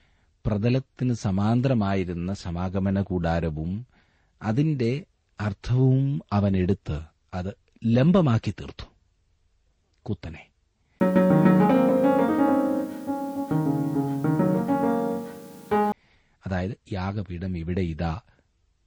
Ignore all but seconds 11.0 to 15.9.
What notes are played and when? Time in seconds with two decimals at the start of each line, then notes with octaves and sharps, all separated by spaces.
11.01 F#3
11.16 F#3
11.30 D#3
11.45 F#3
11.60 G#3
11.69 C4
11.74 A#3
11.89 C4
12.04 C#4
12.19 A#3
12.28 D#4
12.38 C#4
12.48 C4
13.07 C#4
13.36 C#4
13.51 D#3
13.65 C#3
13.95 C#3
14.24 D#3
14.39 F#3
14.54 A#3
14.68 C#4
14.83 A#3
15.71 G#3